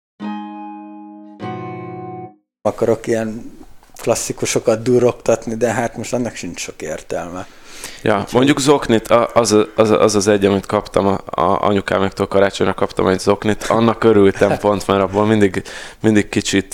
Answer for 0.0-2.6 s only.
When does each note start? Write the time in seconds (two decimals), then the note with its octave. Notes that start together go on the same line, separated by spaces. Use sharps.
0.20 G#3 D#4 G#5
1.40 G#2 B2 F3 F#4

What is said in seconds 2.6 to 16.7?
akarok ilyen klasszikusokat durrogtatni, de hát most annak sincs sok értelme. Ja, mondjuk zoknit, az, az, az az egy, amit kaptam, a, a anyukáméktól karácsonyra kaptam egy zoknit, annak örültem pont, mert abból mindig, mindig kicsit